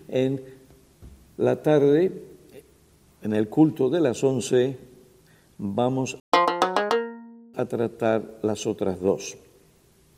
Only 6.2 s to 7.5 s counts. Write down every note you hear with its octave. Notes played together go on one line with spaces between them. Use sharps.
F3
F3
F#3
G#3
A#3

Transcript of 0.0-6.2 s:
en la tarde, en el culto de las once, vamos